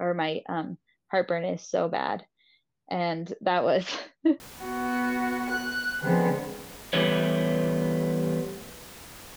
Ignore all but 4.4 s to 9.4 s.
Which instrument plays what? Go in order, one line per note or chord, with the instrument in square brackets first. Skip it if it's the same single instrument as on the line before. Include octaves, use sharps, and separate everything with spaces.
[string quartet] B3 F#4
F#6
D3 F3 G#3 B3 C4
[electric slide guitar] E3 G3 A3 B3 C#5